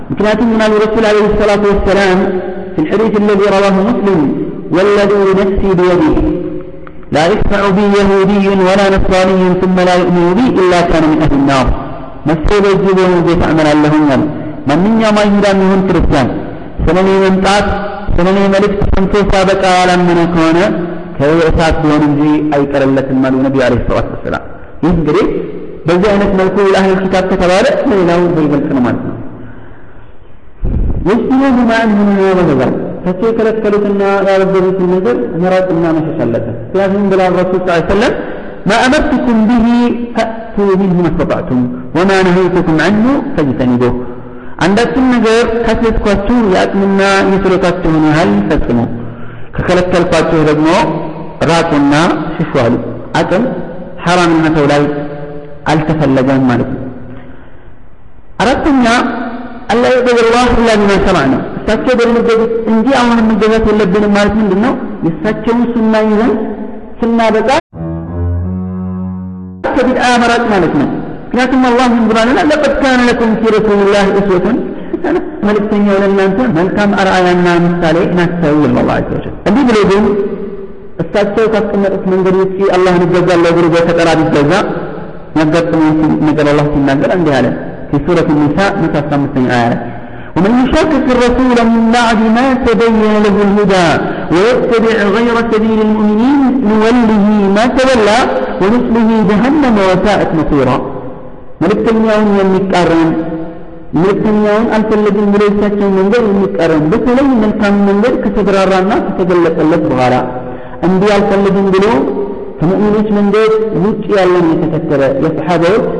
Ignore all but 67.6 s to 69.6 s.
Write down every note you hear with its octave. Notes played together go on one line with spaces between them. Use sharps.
E2
F2
F#2